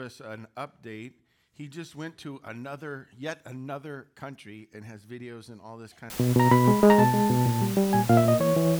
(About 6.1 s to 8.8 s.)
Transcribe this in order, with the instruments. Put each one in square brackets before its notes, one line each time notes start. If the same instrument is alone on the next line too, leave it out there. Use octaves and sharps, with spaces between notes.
[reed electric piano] B2
B2 A#5
B2 B5
G#3
G#3
A#5
B2 A5
G#3
B2
A#2
G3
G3
A#2 G#5
A#2 F5
E5
A#3 D#5
E3 C#5
E3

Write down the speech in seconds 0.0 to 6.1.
us an update. He just went to another, yet another country and has videos and all this kind